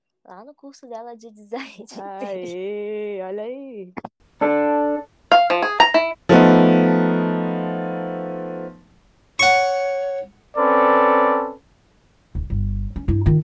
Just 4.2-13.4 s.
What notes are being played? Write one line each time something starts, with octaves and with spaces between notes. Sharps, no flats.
D4 A4
F5
F3
G#4
A#5
E4
F3 A3 B3 D#4
C#5 F#5 C#6
C4 C#4 A4 B4 D5
D1
G1
C#4
G2 E4
D#3 F4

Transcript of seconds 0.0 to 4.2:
lá no curso dela de design. De Aê, olha aí,